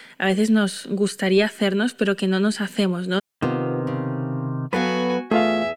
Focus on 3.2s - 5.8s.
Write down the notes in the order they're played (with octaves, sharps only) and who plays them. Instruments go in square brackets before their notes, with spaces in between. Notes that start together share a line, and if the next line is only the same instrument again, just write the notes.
[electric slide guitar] C3 D#3 [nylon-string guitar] B3 F4
[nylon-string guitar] C#3
[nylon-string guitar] F#3 B3 F5 [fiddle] F#4 G#5 [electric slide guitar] A4 B4
[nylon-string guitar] E2 [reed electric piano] A3 F4 F5 [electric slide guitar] G#4 [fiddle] E5